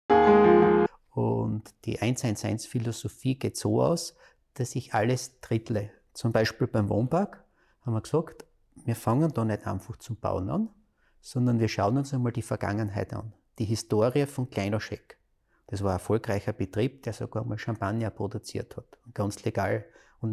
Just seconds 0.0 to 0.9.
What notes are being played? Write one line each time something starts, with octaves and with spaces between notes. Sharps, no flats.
D#2 G#4
G#3
F3
F3